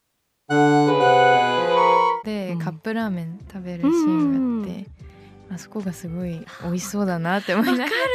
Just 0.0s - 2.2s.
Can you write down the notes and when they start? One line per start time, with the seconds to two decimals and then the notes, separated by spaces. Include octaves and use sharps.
0.50 D3 F#5 F#6
0.87 C#3 G#4 B4
1.00 C3 F#5 F#6
1.33 B2
1.58 F3
1.76 A#4 B5 C#6